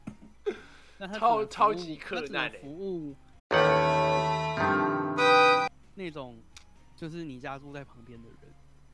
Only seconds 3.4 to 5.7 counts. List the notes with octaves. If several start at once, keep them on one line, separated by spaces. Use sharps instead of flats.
A1 D#2 D#3 A3 F#5 B5 D6 A6
G2 C3 D#3 F3
B4 G5 D#6